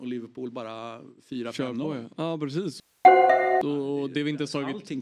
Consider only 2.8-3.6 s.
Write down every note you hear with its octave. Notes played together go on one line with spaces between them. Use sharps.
F#4 C5 F#5
E5